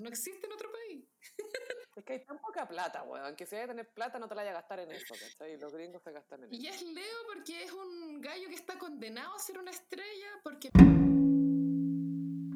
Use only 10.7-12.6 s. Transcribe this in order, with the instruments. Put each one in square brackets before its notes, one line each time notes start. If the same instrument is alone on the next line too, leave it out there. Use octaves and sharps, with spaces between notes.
[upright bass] E3 C#4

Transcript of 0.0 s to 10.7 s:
No existe en otro país. Es que hay tan poca plata, weón, que si hay que tener plata no te la vayas a gastar en eso, ¿cachai? Y los gringos se gastan en eso. Y es Leo porque es un gallo que está condenado a ser una estrella porque